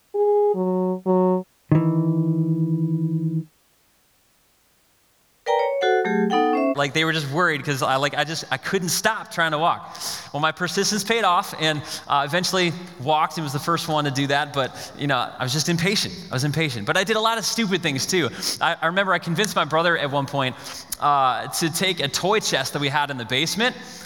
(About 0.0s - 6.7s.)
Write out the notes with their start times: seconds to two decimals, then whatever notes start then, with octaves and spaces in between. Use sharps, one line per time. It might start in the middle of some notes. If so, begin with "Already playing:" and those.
0.15 G#4
0.54 F#3
1.06 F#3
1.72 D#3 E3
5.46 A#4 B4 D5 G5 G#5 A#5
5.59 C#5
5.81 F#4 A4 C5 F#5
6.05 F#3 A3 G4 G#4
6.30 B3 D#4 A4 F#5 G5
6.53 C#4 C5 E5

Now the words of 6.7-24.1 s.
Like, they were just worried because I, like, I just, I couldn't stop trying to walk. Well, my persistence paid off and uh, eventually walked and was the first one to do that. But, you know, I was just impatient. I was impatient. But I did a lot of stupid things too. I, I remember I convinced my brother at one point uh, to take a toy chest that we had in the basement